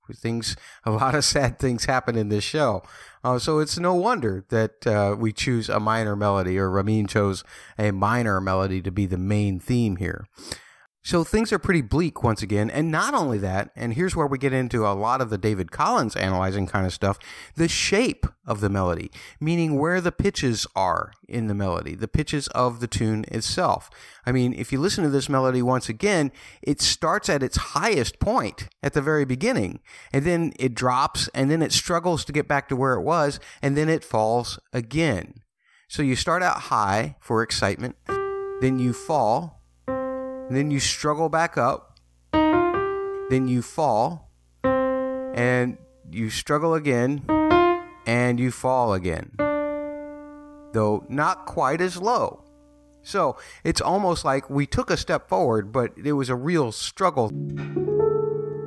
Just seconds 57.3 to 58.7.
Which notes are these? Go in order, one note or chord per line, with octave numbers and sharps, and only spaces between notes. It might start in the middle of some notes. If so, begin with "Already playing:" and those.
Already playing: D3 G#3 C#4 F4
F#4
G#4
A4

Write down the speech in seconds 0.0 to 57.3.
Things, a lot of sad things happen in this show. Uh, so it's no wonder that uh, we choose a minor melody, or Ramin chose a minor melody to be the main theme here. So things are pretty bleak once again. And not only that, and here's where we get into a lot of the David Collins analyzing kind of stuff the shape of the melody, meaning where the pitches are in the melody, the pitches of the tune itself. I mean, if you listen to this melody once again, it starts at its highest point at the very beginning, and then it drops, and then it struggles to get back to where it was, and then it falls again. So you start out high for excitement, then you fall then you struggle back up, then you fall, and you struggle again, and you fall again. Though not quite as low. So it's almost like we took a step forward, but it was a real struggle